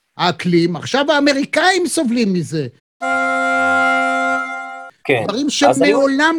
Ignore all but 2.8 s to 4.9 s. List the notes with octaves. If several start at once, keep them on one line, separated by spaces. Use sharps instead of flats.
C4 F5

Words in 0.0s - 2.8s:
האקלים, עכשיו האמריקאים סובלים מזה.